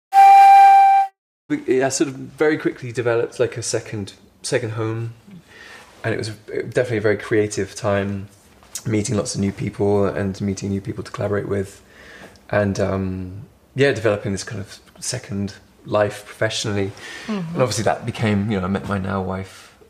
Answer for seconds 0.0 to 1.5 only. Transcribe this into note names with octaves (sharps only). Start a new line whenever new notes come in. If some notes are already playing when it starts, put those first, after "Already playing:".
G5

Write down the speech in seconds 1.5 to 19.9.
I sort of very quickly developed like a second second home, and it was definitely a very creative time, meeting lots of new people and meeting new people to collaborate with, and um, yeah, developing this kind of second life professionally. Mm-hmm. And obviously that became you know I met my now wife.